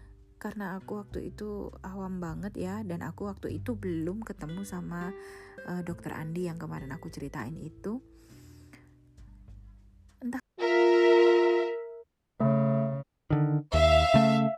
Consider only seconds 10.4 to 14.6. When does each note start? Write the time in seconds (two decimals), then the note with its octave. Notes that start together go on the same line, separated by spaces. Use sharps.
10.59 F4 A#4 E5
12.40 C#3 A3
13.30 D3 D#3
13.74 D#2 E5 F5
14.14 C#3 A3